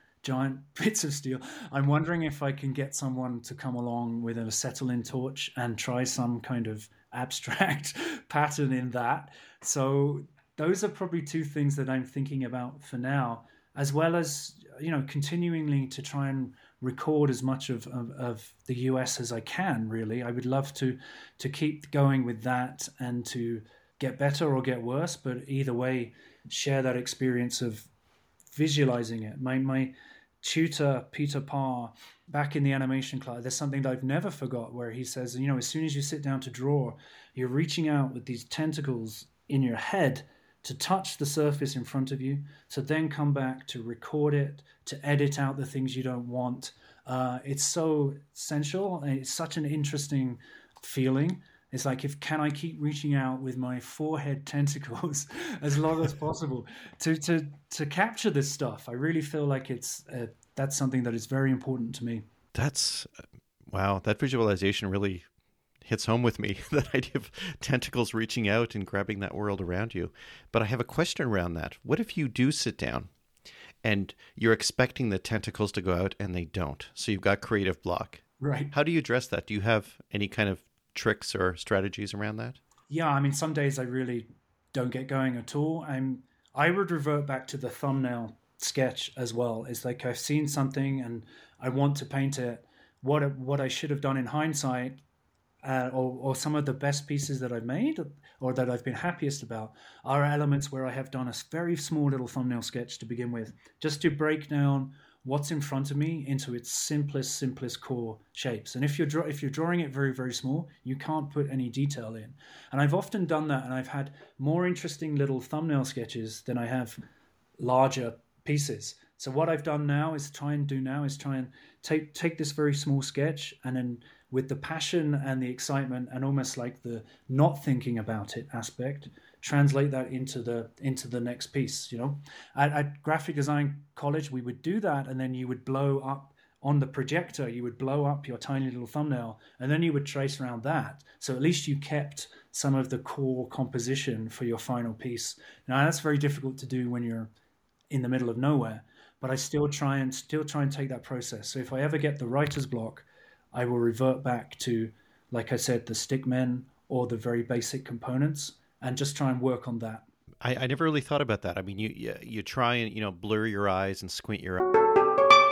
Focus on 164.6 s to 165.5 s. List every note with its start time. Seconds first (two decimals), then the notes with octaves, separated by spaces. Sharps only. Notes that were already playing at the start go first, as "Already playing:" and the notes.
Already playing: F#4
164.74 A4
164.96 G4
165.18 C#5
165.31 D6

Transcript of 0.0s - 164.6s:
giant bits of steel. I'm wondering if I can get someone to come along with an acetylene torch and try some kind of abstract pattern in that. So those are probably two things that I'm thinking about for now, as well as you know continuing to try and record as much of, of, of, the US as I can. Really, I would love to to keep going with that and to get better or get worse, but either way, share that experience of visualizing it. My my tutor Peter Parr back in the animation class, there's something that I've never forgot where he says, you know, as soon as you sit down to draw, you're reaching out with these tentacles in your head to touch the surface in front of you, to then come back to record it, to edit out the things you don't want. Uh, it's so essential and it's such an interesting feeling. It's like if can I keep reaching out with my forehead tentacles as long as possible to to to capture this stuff. I really feel like it's uh, that's something that is very important to me. That's wow. That visualization really hits home with me that idea of tentacles reaching out and grabbing that world around you. But I have a question around that. What if you do sit down and you're expecting the tentacles to go out and they don't? So you've got creative block. Right. How do you address that? Do you have any kind of tricks or strategies around that? Yeah, I mean, some days I really don't get going at all. I'm I would revert back to the thumbnail sketch as well. It's like I've seen something and I want to paint it. What what I should have done in hindsight uh, or, or some of the best pieces that I've made or that I've been happiest about are elements where I have done a very small little thumbnail sketch to begin with, just to break down what's in front of me into its simplest, simplest core shapes. And if you're if you're drawing it very, very small, you can't put any detail in. And I've often done that, and I've had more interesting little thumbnail sketches than I have larger pieces. So what I've done now is try and do now is try and take take this very small sketch and then with the passion and the excitement and almost like the not thinking about it aspect translate that into the into the next piece you know? At, at graphic design college we would do that and then you would blow up on the projector you would blow up your tiny little thumbnail and then you would trace around that. So at least you kept some of the core composition for your final piece. Now that's very difficult to do when you're in the middle of nowhere but I still try and still try and take that process. So if I ever get the writer's block, I will revert back to, like I said, the stickmen or the very basic components and just try and work on that. I, I never really thought about that. I mean, you, you, you try and you know blur your eyes and squint your